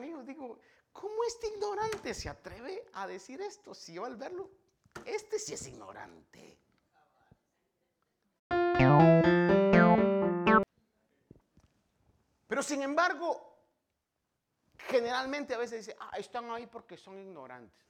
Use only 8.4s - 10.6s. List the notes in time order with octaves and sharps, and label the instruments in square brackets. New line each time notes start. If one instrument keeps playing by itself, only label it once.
[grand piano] F4
[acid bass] C3 [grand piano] F4
[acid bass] D3
[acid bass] E3 [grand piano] E4
[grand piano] F3
G3
[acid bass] F3 [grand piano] A3
[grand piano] G3
F3
[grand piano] G3 [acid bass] A3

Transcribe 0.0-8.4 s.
ellos, digo, ¿cómo este ignorante se atreve a decir esto? Si yo al verlo este sí es ignorante.